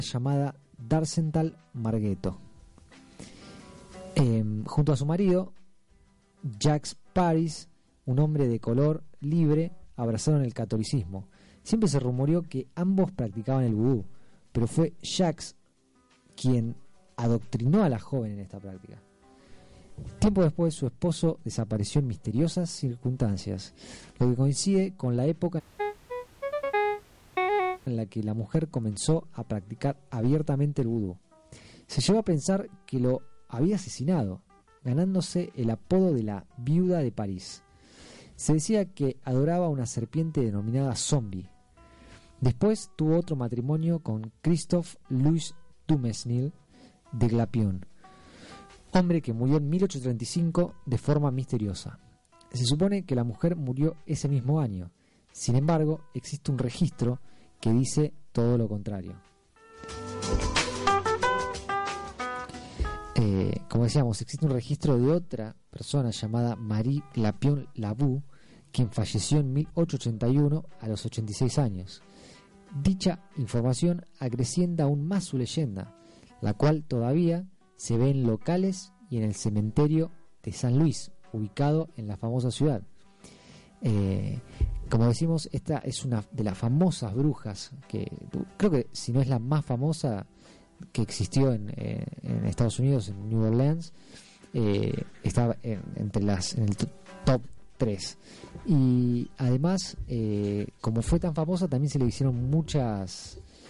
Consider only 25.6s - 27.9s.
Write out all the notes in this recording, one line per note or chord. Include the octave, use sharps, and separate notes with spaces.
G#4
B4
C#5
D5
C#5
G#4
F#4
G#4
F#4